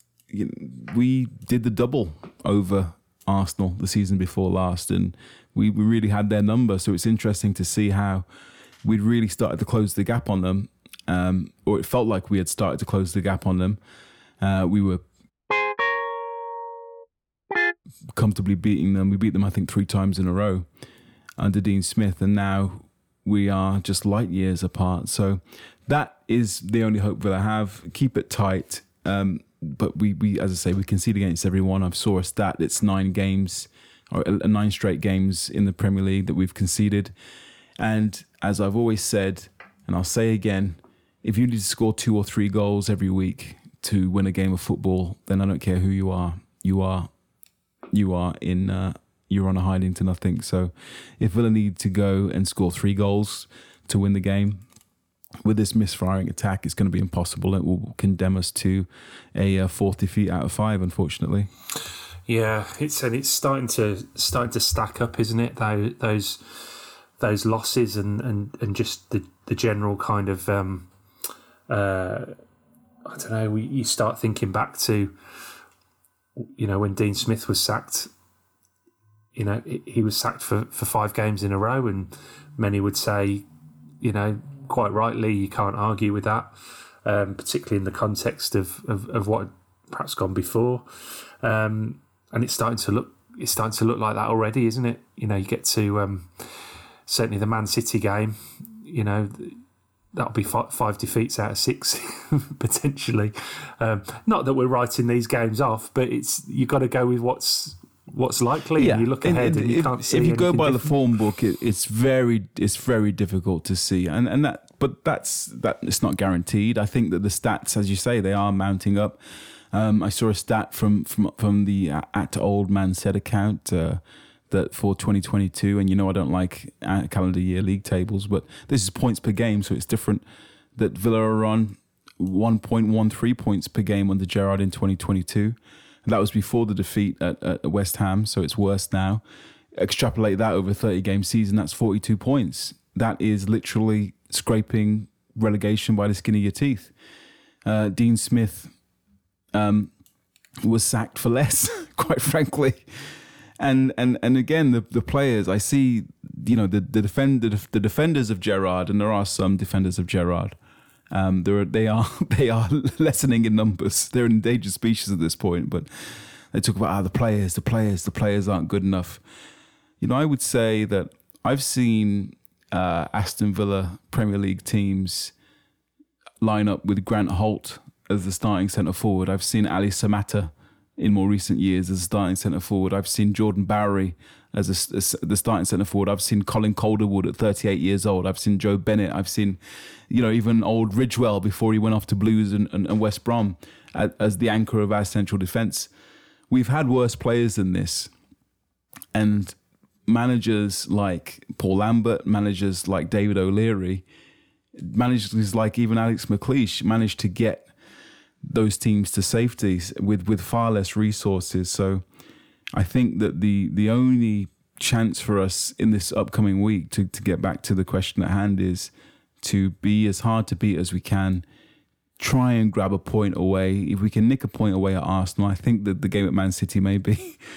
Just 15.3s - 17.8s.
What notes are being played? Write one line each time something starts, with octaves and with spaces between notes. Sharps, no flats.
G#4 C5
A#4 C#5
G4
F4 G#4